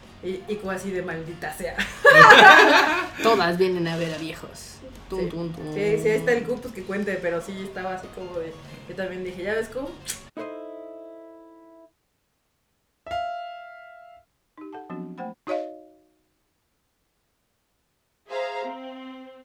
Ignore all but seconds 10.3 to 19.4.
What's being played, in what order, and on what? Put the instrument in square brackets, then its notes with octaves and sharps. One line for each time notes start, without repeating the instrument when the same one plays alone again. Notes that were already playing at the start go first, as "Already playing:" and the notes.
[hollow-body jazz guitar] D#4 E4 A4 B4 C5 D#5
[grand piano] E5 F5
[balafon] D#4 G4
A4 F#5 A5
F3 F#3 B3 C4 D4 F#4
A3 A#3 C5 F#5 G5 B5
D#4 F#4 C#5 D#5 F5
[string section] G#4 C5 E5 F5 A#5
C4